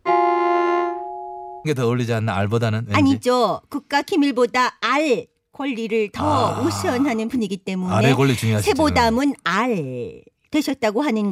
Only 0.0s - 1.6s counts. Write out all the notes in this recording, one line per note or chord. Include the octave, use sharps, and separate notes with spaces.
F4 F#4 F5 G#5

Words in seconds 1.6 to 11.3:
게더 어울리지 않나 알보다는 왠지. 아니죠. 국가 기밀보다 알 권리를 더 아. 우선하는 분이기 때문에 알의 권리 중요하시죠. 세보담은 알 되셨다고 하는